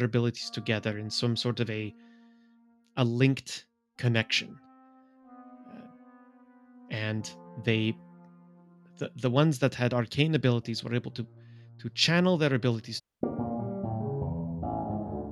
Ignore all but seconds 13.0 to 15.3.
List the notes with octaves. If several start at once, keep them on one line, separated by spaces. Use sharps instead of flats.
A#3
A#2
G3
A2
C#3
E2
A1
G#2
D2